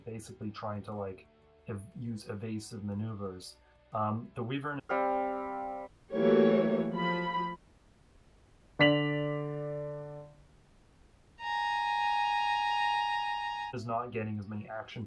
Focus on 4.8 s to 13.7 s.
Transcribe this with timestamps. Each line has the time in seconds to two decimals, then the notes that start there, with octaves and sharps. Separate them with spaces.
4.89 G3 C4 F5
6.14 E3 F#3 A3 A#3 G4 C#5
6.92 F3 B5
8.79 D3 D5 B6 F7 F#7
11.41 G#5 A#5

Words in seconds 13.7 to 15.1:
is not getting as many action